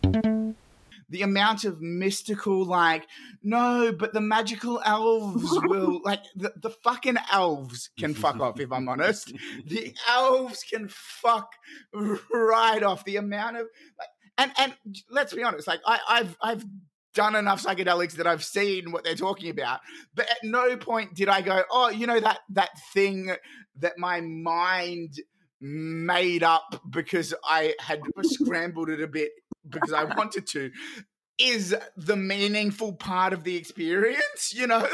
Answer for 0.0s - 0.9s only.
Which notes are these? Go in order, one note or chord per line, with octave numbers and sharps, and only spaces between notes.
F#2
A3
A3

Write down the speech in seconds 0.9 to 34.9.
the amount of mystical like no but the magical elves will like the, the fucking elves can fuck off if i'm honest. The elves can fuck right off. The amount of like and and let's be honest like i i've i've done enough psychedelics that I've seen what they're talking about. But at no point did I go, oh, you know that that thing that my mind made up because I had scrambled it a bit because I wanted to is the meaningful part of the experience, you know?